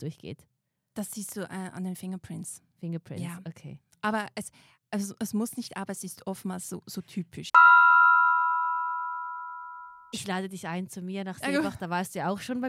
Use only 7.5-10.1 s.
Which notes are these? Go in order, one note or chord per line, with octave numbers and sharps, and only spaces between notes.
B5 E6 F6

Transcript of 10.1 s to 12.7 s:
Ich lade dich ein zu mir nach Seebach, da warst du ja auch schon bei